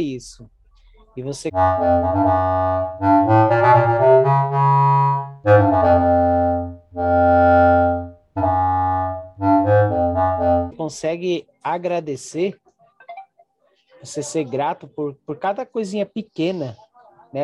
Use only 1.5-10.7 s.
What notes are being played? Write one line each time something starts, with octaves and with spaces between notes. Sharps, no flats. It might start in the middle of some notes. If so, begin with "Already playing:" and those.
F#2
F2
F#2
G2
F#2
G2
A2
A#2
B2
A#2
A#2
C3
C#3
C#3
G#2
G2
F#2
F2
F2
F2
G2
F#2
G2
G#2
F2
F#2
F2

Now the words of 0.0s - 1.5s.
isso e você